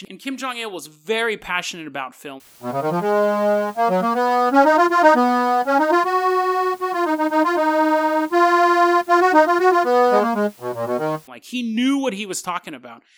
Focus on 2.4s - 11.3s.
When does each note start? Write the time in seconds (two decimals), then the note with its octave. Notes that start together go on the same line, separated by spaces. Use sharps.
2.62 B2
2.72 C#3
2.81 D#3
2.91 F3
3.01 G#3
3.77 A#3
3.89 F#3
4.02 A#3
4.15 B3
4.52 C#4
4.65 D#4
4.78 F4
4.90 F4
5.03 D#4
5.16 B3
5.66 C#4
5.79 D#4
5.91 F4
6.05 F#4
6.81 F#4
6.93 F4
7.06 D#4
7.18 D#4
7.31 D#4
7.44 F4
7.56 D#4
8.32 F4
9.09 F4
9.21 F#4
9.34 D#4
9.47 F4
9.59 F#4
9.71 F4
9.85 B3
10.12 G#3
10.22 A#3
10.35 G#3
10.60 B2
10.73 A#2
10.86 B2
10.98 D#3